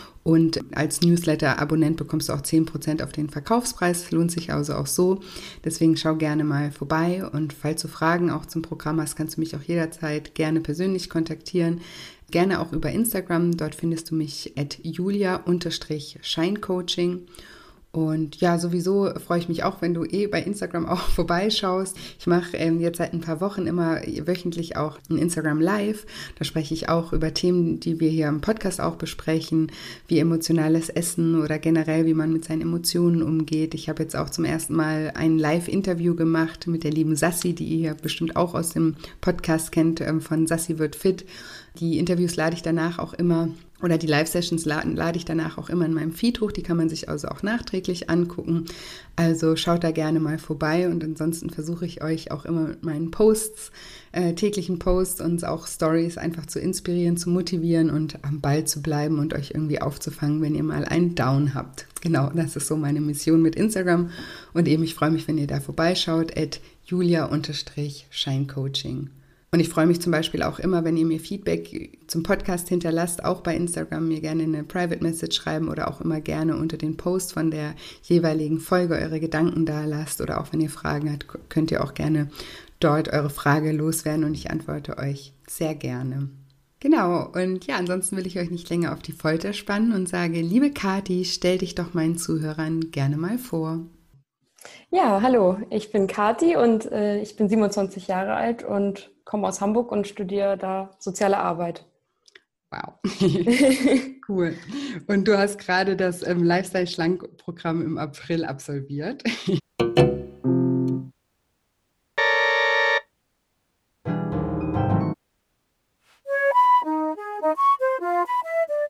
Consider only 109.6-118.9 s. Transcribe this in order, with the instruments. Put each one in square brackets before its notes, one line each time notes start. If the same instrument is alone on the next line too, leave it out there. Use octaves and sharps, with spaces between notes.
[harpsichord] A#2
C#2 B2 A5
[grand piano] C3 F3
[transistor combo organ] A4 A#4 C#5 D5 A#5
[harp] B2 E3 G3 D4 G#4
A#1 D#2
D#6
G1 G#2 C3 G5 E7
D#3 E3 F#3 A3 C4 D#4
C#6
[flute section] C#5
B5
D#4
G#4
D#4
C#6
C5
F4
B5
E5
D5